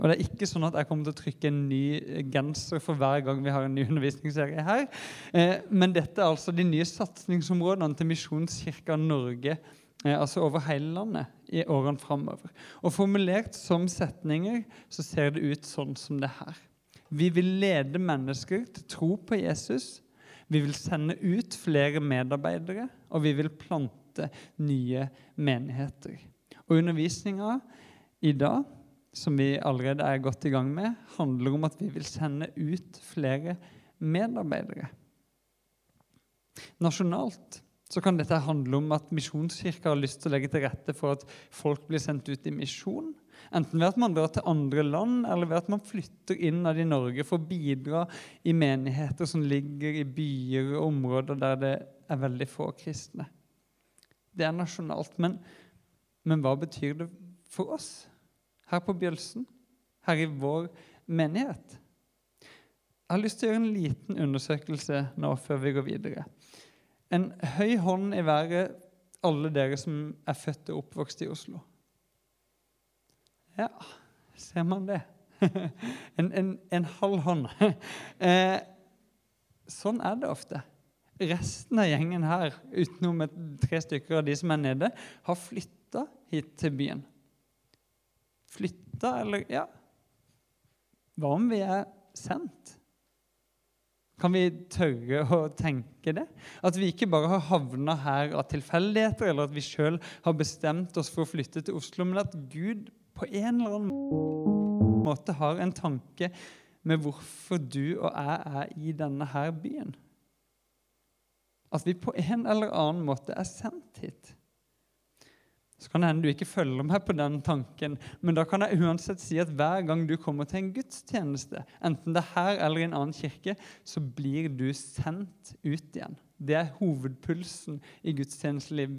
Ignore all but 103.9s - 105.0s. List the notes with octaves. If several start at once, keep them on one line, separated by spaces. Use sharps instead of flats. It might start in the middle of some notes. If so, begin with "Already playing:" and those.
Already playing: C#4
D#3
G#3
A2